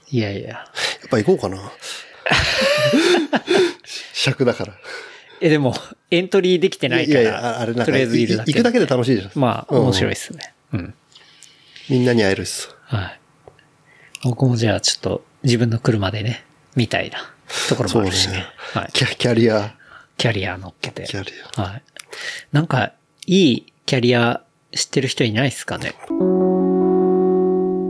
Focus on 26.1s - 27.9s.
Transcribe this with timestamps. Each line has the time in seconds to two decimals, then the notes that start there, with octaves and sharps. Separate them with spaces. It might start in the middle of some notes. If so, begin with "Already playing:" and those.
Already playing: C#4 E4
26.20 F#3 F#4
26.41 F#3
26.61 C#4
26.81 E4
27.02 F#3
27.22 F#3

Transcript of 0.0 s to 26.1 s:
いやいや。やっぱ行こうかな。尺だから。え、でも、エントリーできてないから、いやいや、ああれなんか、とりあえずいるだけ。行くだけで楽しいじゃん。まあ、うん面白いですね。うん。みんなに会えるし。はい。僕もじゃあちょっと自分の車でね、みたいなところもあるしね。ねはい。キャキャリア、キャリア乗っけて。キャリはい。なんか、いいキャリア知ってる人いないですかね？